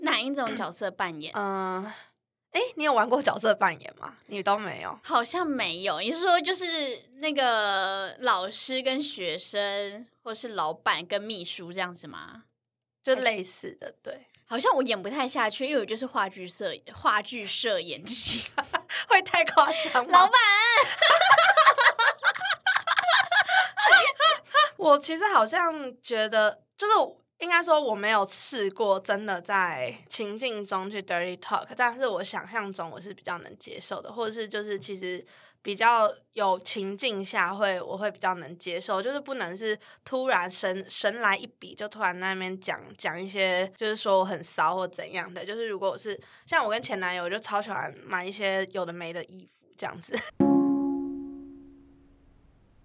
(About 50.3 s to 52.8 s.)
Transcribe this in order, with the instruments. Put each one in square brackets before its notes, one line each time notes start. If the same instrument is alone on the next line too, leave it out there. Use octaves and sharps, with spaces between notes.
[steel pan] G#3 C#4 F4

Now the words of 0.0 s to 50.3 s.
哪一种角色扮演？嗯，哎、你有玩过角色扮演吗？你都没有。好像没有。你是说就是那个老师跟学生，或是老板跟秘书这样子吗？就类似的，对，好像我演不太下去，因为我就是话剧社话剧社演技。会太夸张吗？老板，我其实好像觉得，就是 应该说我没有试过真的在情境中去 dirty talk，但是我想象中我是比较能接受的，或者是就是其实 比较有情境下会我会比较能接受，就是不能是突然神神来一笔就突然在那边讲讲一些，就是说我很骚或怎样的，就是如果我是像我跟前男友，我就超喜欢买一些有的没的衣服这样子。